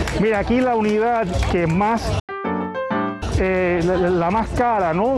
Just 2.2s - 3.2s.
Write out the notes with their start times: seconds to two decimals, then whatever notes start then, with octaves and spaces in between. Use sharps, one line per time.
2.29 G4
2.44 F#2 F#3 A#3 D4 A4
2.60 A4
2.75 C5
2.91 A2 G3 D4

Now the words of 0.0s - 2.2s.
Mira, aquí la unidad que más,